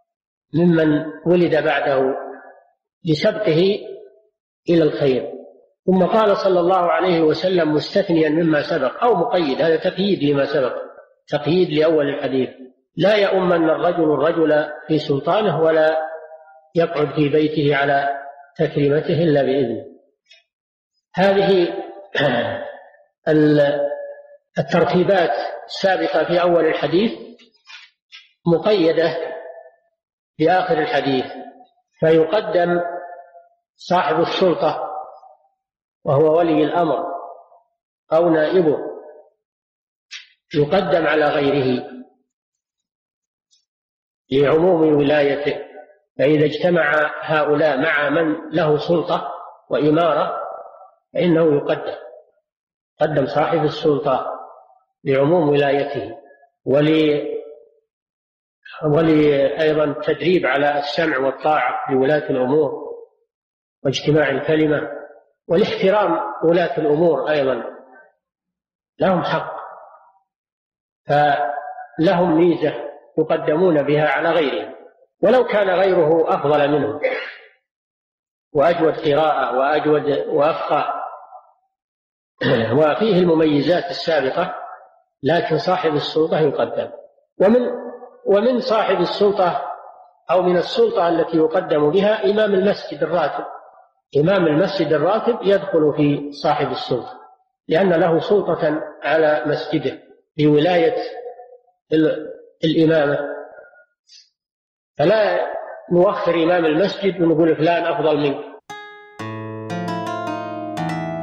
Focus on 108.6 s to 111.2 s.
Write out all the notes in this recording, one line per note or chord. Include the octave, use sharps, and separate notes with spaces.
G#4
A2
F3
E4
F4
D#4
E2
E5